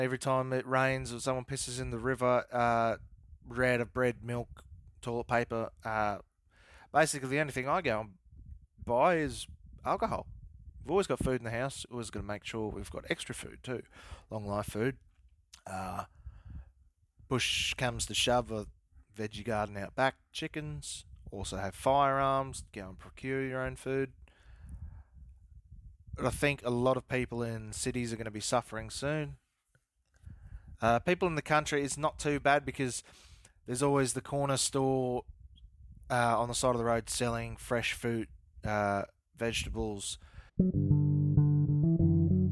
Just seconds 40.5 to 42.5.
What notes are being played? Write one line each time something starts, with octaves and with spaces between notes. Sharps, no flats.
F#3
G2 D3
D3
D3
D3
E3
F#2 D3 E3
F#3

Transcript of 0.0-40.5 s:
Every time it rains or someone pisses in the river, uh, out of bread, milk, toilet paper. Uh, basically, the only thing I go and buy is alcohol. We've always got food in the house. Always going to make sure we've got extra food too, long life food. Uh, comes to shove, a veggie garden out back, chickens. Also have firearms. Go and procure your own food. But I think a lot of people in cities are going to be suffering soon. Uh, people in the country, it's not too bad because there's always the corner store uh, on the side of the road selling fresh fruit, uh, vegetables.